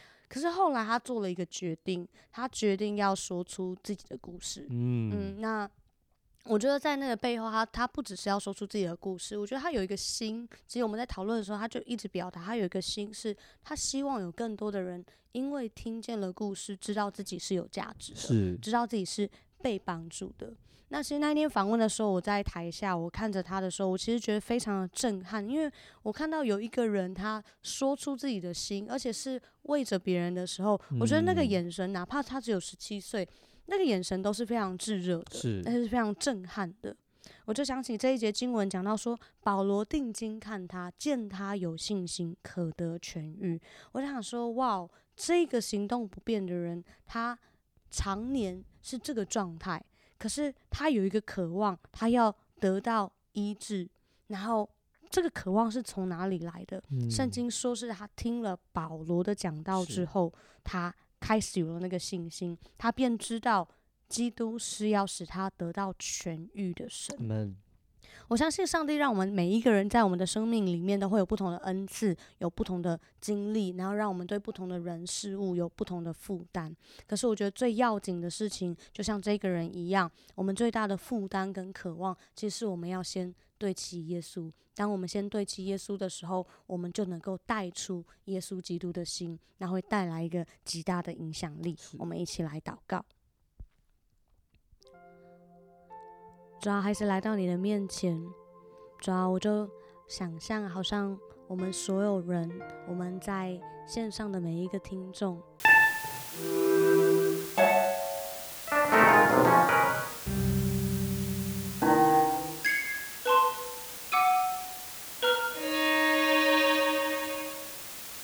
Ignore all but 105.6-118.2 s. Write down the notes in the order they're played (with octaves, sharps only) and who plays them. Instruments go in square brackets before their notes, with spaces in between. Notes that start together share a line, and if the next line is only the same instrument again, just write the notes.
[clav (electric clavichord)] A5
[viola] E3 G4
[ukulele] C#5 E5 F#5 A5
[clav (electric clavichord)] D4 E5
A3 C4 D#4 A4 A#4
D#3 G#3 F4
B1 C3
F3 C#4
C#4 A#4 B4 D#5
[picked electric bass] C2 [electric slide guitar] F#2 G3
[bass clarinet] D#3 [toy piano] C#4 D#4 E4 [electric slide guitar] B4
[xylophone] G#6 C7 C#7
B4 A5 C6
F#5 D6 E6 D#7
B4 A#5 F6
[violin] D#4 C#5